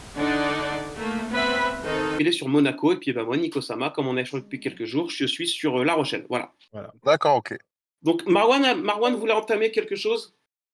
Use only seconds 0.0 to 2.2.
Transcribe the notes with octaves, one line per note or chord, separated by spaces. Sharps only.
D3 D4 D#4 A4 D5 F#5
A3 A#3
B3 C4 B4 E5 B5
D#3 C4 D#4 A4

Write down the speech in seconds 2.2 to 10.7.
Il est sur Monaco. Et puis bah, moi, Nico Sama, comme on a échangé depuis quelques jours, je suis sur euh, La Rochelle. Voilà. D'accord, ok. Donc Marwan, Marwan voulait entamer quelque chose?